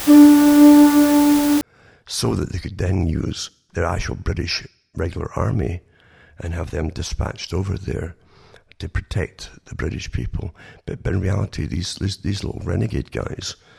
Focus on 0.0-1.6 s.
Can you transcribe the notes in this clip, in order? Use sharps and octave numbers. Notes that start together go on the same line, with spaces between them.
D4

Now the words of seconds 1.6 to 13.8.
So that they could then use their actual British regular army and have them dispatched over there to protect the British people. But, but in reality, these, these, these little renegade guys